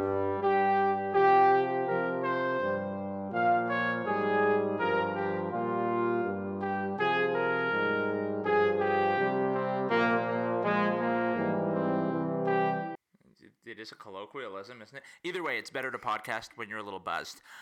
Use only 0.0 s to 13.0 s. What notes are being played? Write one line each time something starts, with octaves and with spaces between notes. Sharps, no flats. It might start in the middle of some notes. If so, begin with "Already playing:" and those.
Already playing: G2 G3
G2 G3 G4
C3 F3 G4
C3 F3 A#4
C5
G2 G3
A#2 F3 F5
C#5
G#2 G3 G#4
G2 F3 A#4
G4
A#2 G3 F4
G2 G3
G4
C3 F3 G#4
A#4
G#2 G3
G2 F3 G#4
G4
C3 G3
C4
A#2 F3 A#3
A#3
A#2 F3 G#3
A#3
G#2 E3 G3
C4
C3 E3 G3
G4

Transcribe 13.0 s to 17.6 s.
It- is a colloquialism, isn't it? Either way, it's better to podcast when you're a little buzzed.